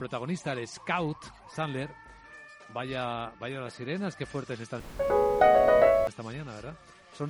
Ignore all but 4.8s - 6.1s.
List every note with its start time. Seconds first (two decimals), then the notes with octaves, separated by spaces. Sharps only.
4.99 C#5
5.10 G#4 B4
5.41 D#5 F#5
5.54 C#5 E5
5.68 B4 D#5
5.82 C#5 E5